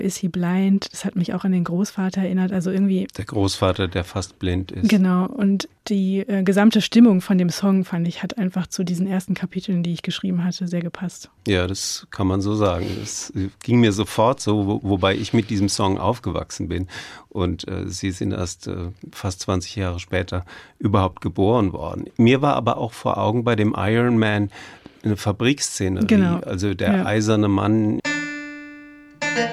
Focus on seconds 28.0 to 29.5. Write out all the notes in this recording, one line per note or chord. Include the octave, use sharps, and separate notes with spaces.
D4
D4
A#3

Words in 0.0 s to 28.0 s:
is he blind, das hat mich auch an den Großvater erinnert. Also irgendwie. Der Großvater, der fast blind ist. Genau. Und die äh, gesamte Stimmung von dem Song, fand ich, hat einfach zu diesen ersten Kapiteln, die ich geschrieben hatte, sehr gepasst. Ja, das kann man so sagen. Es ging mir sofort so, wo, wobei ich mit diesem Song aufgewachsen bin. Und äh, sie sind erst äh, fast 20 Jahre später überhaupt geboren worden. Mir war aber auch vor Augen bei dem Iron Man, eine Fabrikszenerie. Genau. Also der ja. eiserne Mann